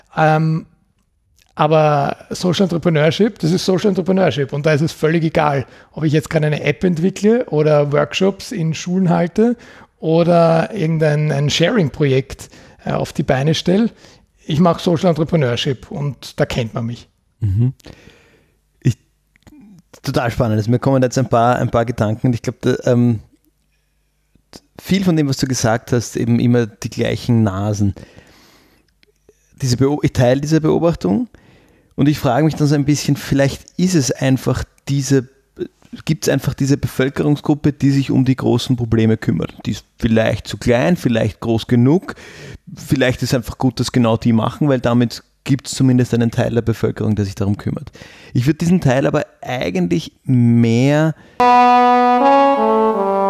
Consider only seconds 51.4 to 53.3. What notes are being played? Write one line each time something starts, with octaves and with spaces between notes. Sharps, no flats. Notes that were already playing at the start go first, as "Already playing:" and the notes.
Already playing: B3
C#4
A3
G3